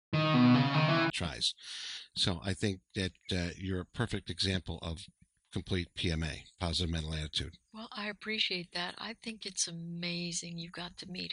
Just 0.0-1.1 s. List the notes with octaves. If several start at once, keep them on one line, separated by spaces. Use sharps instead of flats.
D#3
B2
C#3
D#3
E3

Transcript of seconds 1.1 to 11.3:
tries. So I think that uh, you're a perfect example of complete PMA, positive mental attitude. Well, I appreciate that. I think it's amazing you got to meet